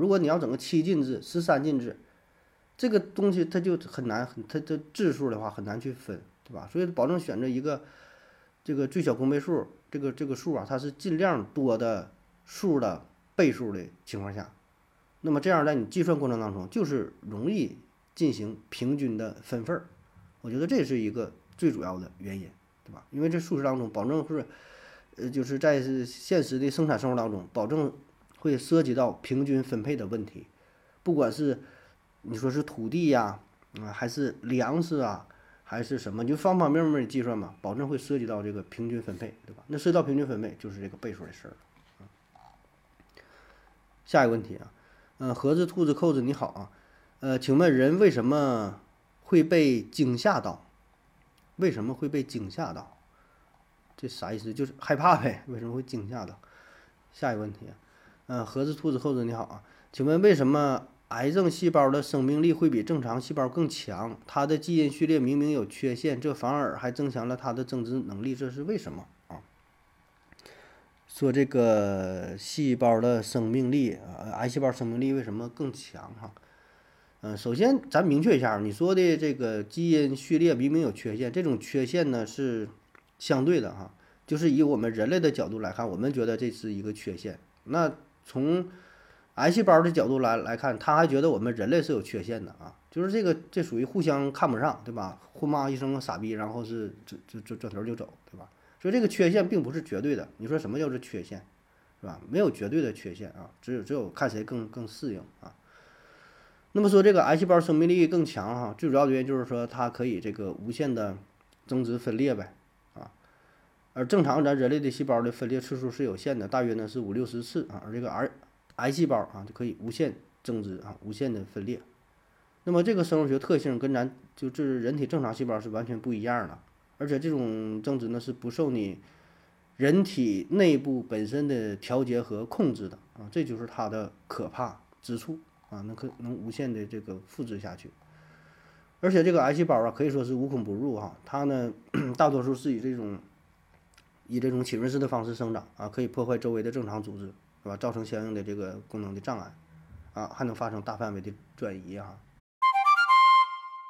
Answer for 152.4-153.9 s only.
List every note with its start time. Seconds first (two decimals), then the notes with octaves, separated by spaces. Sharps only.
152.62 C6
152.74 G5
152.85 D6
152.97 F6
153.08 C6